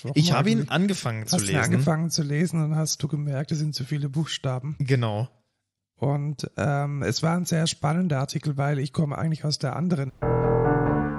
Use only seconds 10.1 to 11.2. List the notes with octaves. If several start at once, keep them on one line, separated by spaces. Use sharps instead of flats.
E1
E1
D3
D2